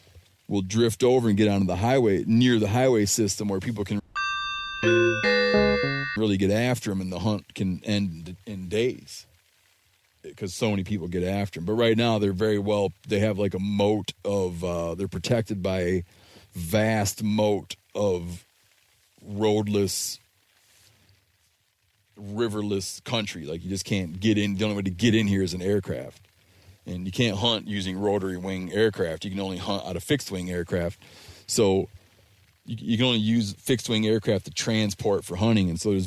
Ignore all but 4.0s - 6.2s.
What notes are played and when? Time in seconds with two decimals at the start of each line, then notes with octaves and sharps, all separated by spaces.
4.16 D6 G6
4.83 A2 F4 C5 F#6 E7
5.24 G#3 G#4 B4 A6 A#6 C7
5.54 C#2 G#3
5.83 C#3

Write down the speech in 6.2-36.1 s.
really get after them and the hunt can end in days because so many people get after them but right now they're very well they have like a moat of uh, they're protected by a vast moat of roadless riverless country like you just can't get in the only way to get in here is an aircraft and you can't hunt using rotary wing aircraft. You can only hunt out of fixed wing aircraft. So you, you can only use fixed wing aircraft to transport for hunting, and so there's